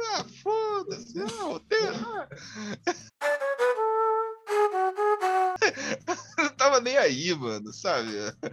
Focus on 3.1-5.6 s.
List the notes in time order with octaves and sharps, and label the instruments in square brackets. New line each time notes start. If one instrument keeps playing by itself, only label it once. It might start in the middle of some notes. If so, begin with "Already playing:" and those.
[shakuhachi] D5
C#5
B4
A4
G#4
F#4
G#4
F#4